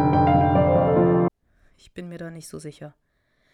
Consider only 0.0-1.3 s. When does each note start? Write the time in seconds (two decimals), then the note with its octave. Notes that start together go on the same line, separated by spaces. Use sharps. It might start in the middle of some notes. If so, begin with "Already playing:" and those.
Already playing: F1 D3 G5
0.13 F2 G5
0.27 F5
0.34 F1
0.41 G5
0.55 F1 D5
0.66 C5
0.76 F2
0.87 A4
0.96 F3 F4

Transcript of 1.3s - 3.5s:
Ich bin mir da nicht so sicher.